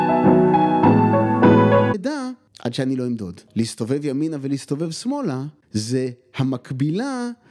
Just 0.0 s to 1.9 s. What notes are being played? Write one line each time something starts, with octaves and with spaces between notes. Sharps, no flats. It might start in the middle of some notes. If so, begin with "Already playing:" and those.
Already playing: D#3 F#3 B3 G#5 A5
E5
D#3 F#3 B3 D#4
G#5
A2 E3 G#3 B3 A5
C#5
A2 E3 G#3 B3 B4
C#5